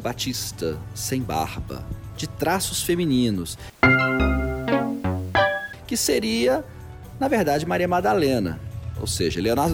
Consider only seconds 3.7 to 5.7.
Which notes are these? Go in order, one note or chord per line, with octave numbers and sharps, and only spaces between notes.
C3 F6 C7
C6 E6
C#2 D#6
A#3 C#4
F#2
D5 G5 B5 G#6